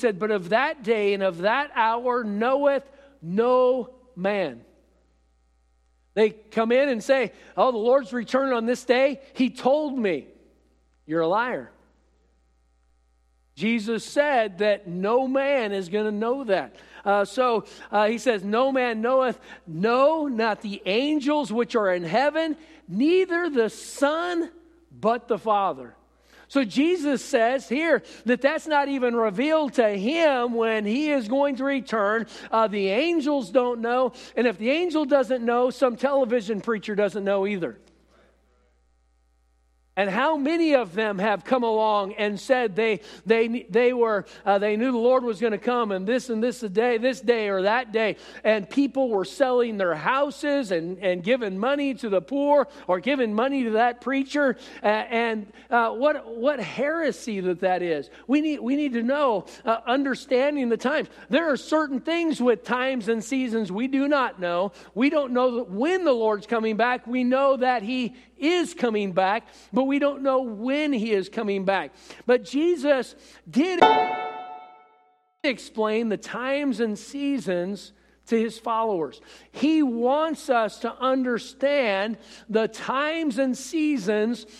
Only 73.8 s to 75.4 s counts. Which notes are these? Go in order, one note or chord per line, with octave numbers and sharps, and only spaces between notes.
A4 F#5